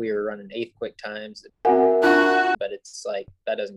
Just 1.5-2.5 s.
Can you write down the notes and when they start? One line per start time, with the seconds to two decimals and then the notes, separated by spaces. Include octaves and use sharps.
1.65 C4 F#4 A#4 E5 F#5 G#5
2.03 D4 F4 F#4 A5 F#6